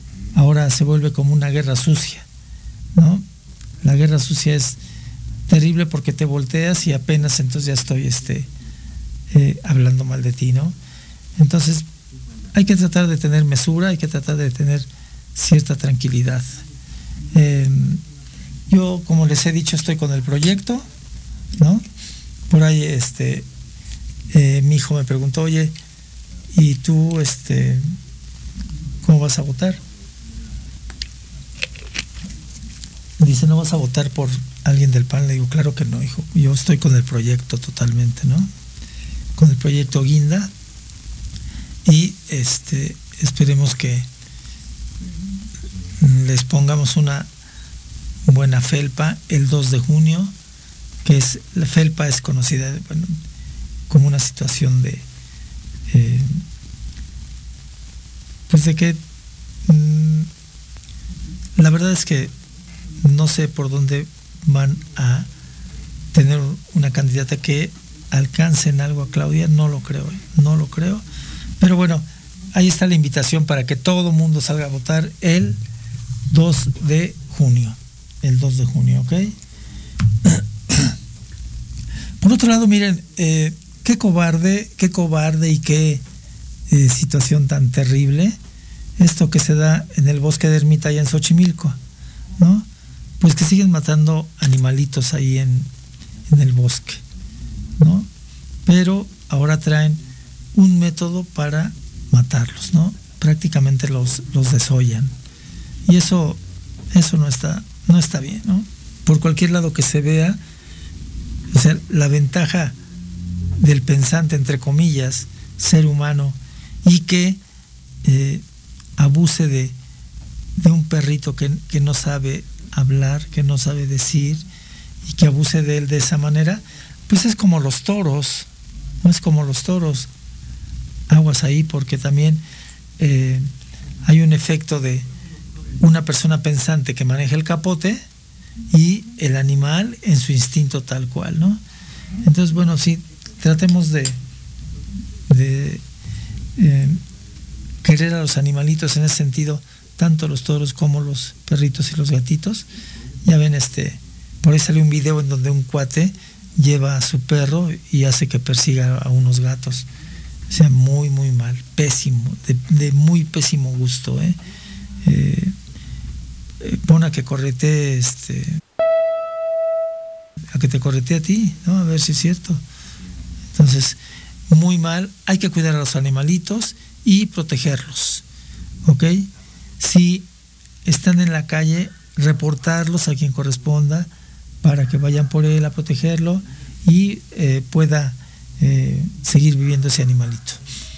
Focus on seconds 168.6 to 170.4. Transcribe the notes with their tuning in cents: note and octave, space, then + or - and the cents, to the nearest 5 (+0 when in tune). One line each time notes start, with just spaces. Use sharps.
E5 -15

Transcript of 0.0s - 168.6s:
ahora se vuelve como una guerra sucia, ¿no? La guerra sucia es terrible porque te volteas y apenas entonces ya estoy este, eh, hablando mal de ti, ¿no? Entonces hay que tratar de tener mesura, hay que tratar de tener cierta tranquilidad. Em, yo, como les he dicho, estoy con el proyecto, ¿no? Por ahí, este, eh, mi hijo me preguntó, oye, ¿y tú, este, cómo vas a votar? Dice, ¿no vas a votar por alguien del PAN? Le digo, claro que no, hijo. Yo estoy con el proyecto totalmente, ¿no? Con el proyecto Guinda. Y este, esperemos que, les pongamos una buena felpa el 2 de junio, que es, la felpa es conocida como una situación de, eh, pues de que mm, la verdad es que no sé por dónde van a tener una candidata que alcance en algo a Claudia, no lo creo, ¿eh? no lo creo. Pero bueno, ahí está la invitación para que todo mundo salga a votar el 2 de junio. El 2 de junio, ¿ok? Por otro lado, miren, eh, qué cobarde, qué cobarde y qué eh, situación tan terrible esto que se da en el bosque de Ermita y en Xochimilco, ¿no? Pues que siguen matando animalitos ahí en, en el bosque, ¿no? Pero ahora traen un método para matarlos, ¿no? Prácticamente los, los desollan. Y eso, eso no está, no está bien, ¿no? Por cualquier lado que se vea, o sea, la ventaja del pensante, entre comillas, ser humano, y que eh, abuse de, de, un perrito que, que, no sabe hablar, que no sabe decir, y que abuse de él de esa manera, pues es como los toros, no es como los toros. Aguas ahí porque también eh, hay un efecto de, una persona pensante que maneja el capote y el animal en su instinto tal cual, ¿no? Entonces, bueno, sí, tratemos de, eh, querer a los animalitos en ese sentido, tanto los toros como los perritos y los gatitos. Ya ven, este, por ahí sale un video en donde un cuate lleva a su perro y hace que persiga a unos gatos. O sea, muy, muy mal, pésimo, de, de muy pésimo gusto, ¿eh? Eh eh, pon a que correte, este,